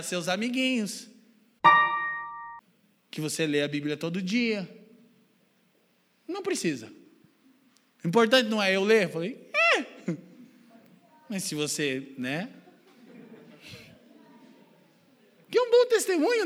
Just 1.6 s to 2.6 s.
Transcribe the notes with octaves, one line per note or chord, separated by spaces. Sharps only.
A#5 D6 A#6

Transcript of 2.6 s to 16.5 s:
que você lê a Bíblia todo dia. Não precisa. O importante não é eu ler. Eu falei. Mas se você, né? Que é um bom testemunho,